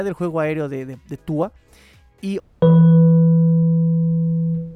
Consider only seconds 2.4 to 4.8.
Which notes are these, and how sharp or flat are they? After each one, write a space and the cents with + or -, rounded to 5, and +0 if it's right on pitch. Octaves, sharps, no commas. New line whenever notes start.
E3 +5 B4 +0